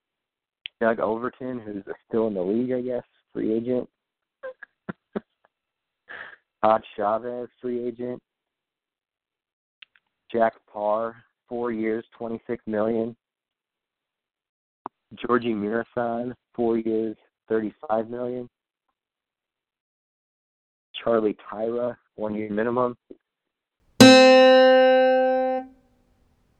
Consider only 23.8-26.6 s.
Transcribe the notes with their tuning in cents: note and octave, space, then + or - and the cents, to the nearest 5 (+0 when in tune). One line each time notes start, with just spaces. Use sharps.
C4 -20